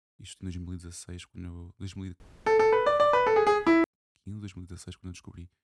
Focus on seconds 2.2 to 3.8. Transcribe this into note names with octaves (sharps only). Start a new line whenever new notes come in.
A4
A4
B4
D5
D5
B4
A4
G#4
G#4
E4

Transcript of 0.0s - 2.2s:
isto em 2016, quando eu,